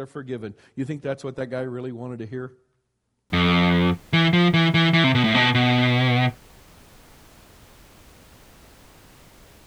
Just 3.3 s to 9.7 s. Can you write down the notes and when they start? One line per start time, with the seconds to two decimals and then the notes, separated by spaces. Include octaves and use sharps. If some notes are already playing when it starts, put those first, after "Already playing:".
3.33 F2
4.13 E3
4.33 F3
4.54 E3
4.74 E3
4.93 E3
5.04 C3
5.15 B2
5.24 A2
5.35 B2
5.55 B2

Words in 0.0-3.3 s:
are forgiven. You think that's what that guy really wanted to hear?